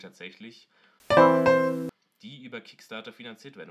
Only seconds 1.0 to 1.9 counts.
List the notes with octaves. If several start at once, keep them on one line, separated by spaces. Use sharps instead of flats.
D5
E3 C4 E4 C5
C5